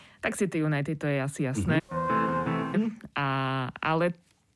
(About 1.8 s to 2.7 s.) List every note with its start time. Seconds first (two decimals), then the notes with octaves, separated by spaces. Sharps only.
1.91 E2 C5
2.09 C3 E3 A3
2.28 E2
2.46 C3 E3 A3